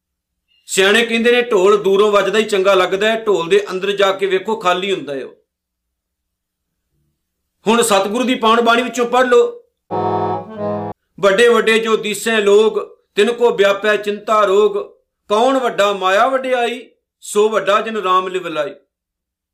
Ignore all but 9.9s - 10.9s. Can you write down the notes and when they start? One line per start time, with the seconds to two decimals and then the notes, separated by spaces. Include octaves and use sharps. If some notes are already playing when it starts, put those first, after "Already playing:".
Already playing: G#2 E3 F#3
10.46 A3
10.55 G#2 E3 G#3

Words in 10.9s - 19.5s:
ਵੱਡੇ ਵੱਡੇ ਜੋ ਦੀਸੇ ਲੋਗ ਤਿਨ ਕੋ ਵਿਆਪੈ ਚਿੰਤਾ ਰੋਗ ਕੌਣ ਵੱਡਾ ਮਾਇਆ ਵਡਿਆਈ, ਸੋ ਵੱਡਾ ਜਨ ਰਾਮ ਲਿਵ ਲਾਈ।